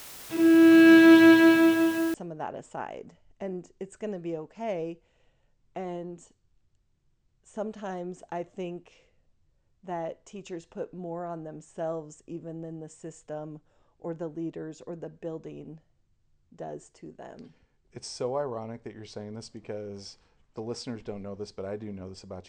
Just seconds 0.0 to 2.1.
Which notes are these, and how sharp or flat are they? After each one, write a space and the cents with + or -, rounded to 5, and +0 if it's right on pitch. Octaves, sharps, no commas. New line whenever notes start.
E4 -10